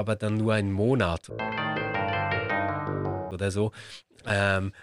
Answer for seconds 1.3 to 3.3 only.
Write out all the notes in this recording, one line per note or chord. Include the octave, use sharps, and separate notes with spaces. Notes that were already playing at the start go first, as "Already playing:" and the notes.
Already playing: A1
A2 C5
C5
D#3 D5
A1 C5
G2 A#4
D5
D3 C5
A1 A#4
G2 D#4
D3
G1
F#2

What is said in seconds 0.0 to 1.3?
aber dann nur ein Monat